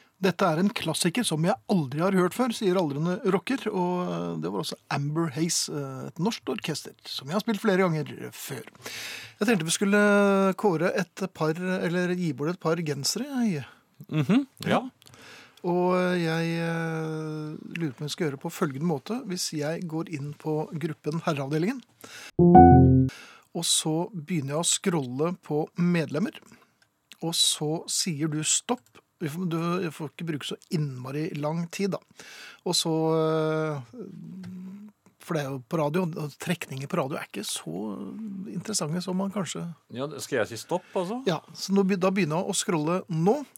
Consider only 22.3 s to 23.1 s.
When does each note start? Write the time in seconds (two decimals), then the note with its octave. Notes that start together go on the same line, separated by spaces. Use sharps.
22.39 F3
22.55 F2 F#5
22.71 C3